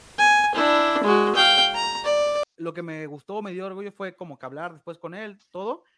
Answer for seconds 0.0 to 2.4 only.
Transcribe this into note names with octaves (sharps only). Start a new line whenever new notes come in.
G#5
D4 E4
G#3 F#4
F5 G5
A#5
D5